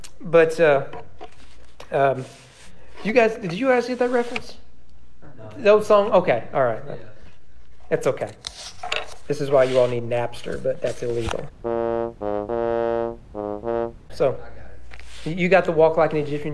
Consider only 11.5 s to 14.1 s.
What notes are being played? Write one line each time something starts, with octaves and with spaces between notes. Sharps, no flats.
A#2
G#2
A#2
G#2
A#2